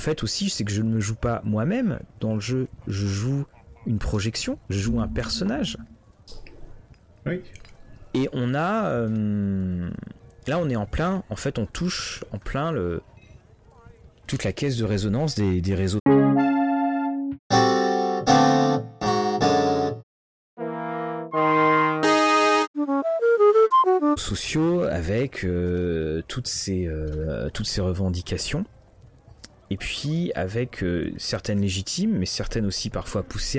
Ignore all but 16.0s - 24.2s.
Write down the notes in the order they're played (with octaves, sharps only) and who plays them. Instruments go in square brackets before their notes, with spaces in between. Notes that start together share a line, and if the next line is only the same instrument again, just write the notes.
[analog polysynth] C#3 G#3 G#4 [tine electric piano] C#4
[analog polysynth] F5 A5
[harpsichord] G3 C4 F#4 A4
D3 F3 A3 B3 C4 D4
G#2 F#4
F#2 D3 G#3 A5
[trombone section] E3 A#3
[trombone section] D#3 [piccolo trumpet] C6
[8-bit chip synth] D#4 G#4 [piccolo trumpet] D#6
[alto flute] D4
C#4
E5
A#4
G#4
A4
C6
F#4
D4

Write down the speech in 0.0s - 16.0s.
fait, aussi, c'est que je ne me joue pas moi-même dans le jeu. Je joue une projection, je joue un personnage. Oui. Et on a. euh, là, on est en plein. En fait, on touche en plein le. Toute la caisse de résonance des, réseaux